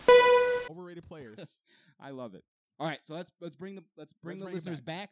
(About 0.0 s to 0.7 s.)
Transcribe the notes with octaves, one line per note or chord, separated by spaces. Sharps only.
B4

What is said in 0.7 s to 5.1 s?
Overrated players. I love it. All right, so let's let's bring the let's bring Let's the bring listeners back.